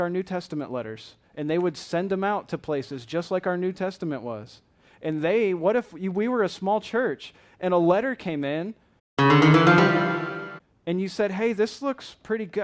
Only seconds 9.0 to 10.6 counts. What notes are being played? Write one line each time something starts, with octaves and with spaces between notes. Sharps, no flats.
C#3
D3
D#3
E3
F3
G3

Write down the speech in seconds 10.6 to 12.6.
and you said, hey, this looks pretty good.